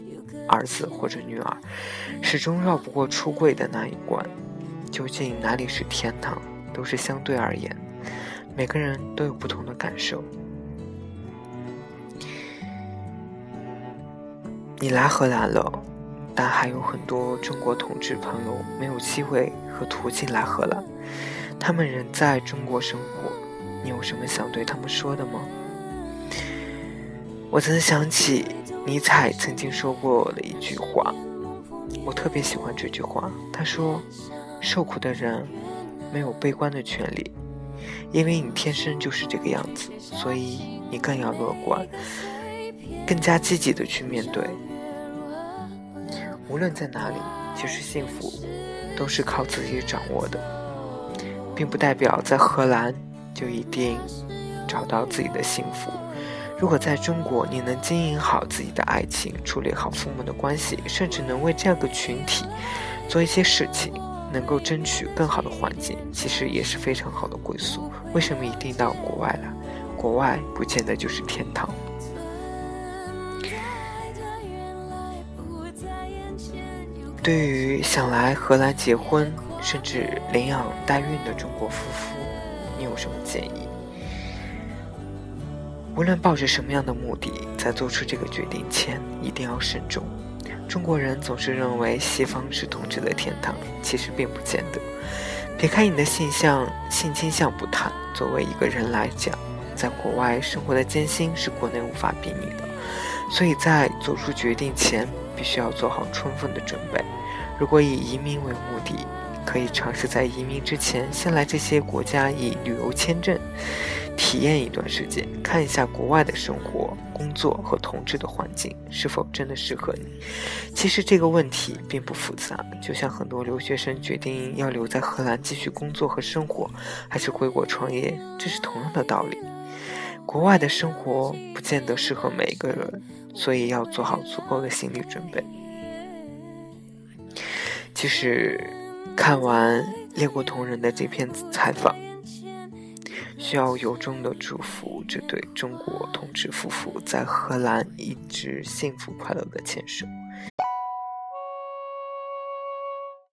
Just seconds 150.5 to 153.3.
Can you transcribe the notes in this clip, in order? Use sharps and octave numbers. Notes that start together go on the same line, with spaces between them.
F#5 G#5 B5
C#5